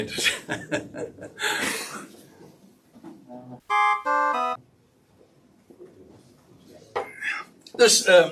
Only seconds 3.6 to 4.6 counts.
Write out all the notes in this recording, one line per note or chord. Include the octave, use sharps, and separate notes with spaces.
G#4 C6 D6
D4 C5
B3 E5 B5 D#6